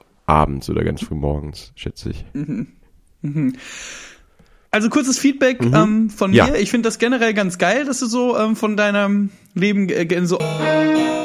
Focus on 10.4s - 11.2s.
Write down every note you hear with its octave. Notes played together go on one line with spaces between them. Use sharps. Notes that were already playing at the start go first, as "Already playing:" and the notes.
Already playing: D#3 G#3 C#4 E4 B4
D#4
C#3 F#3 B3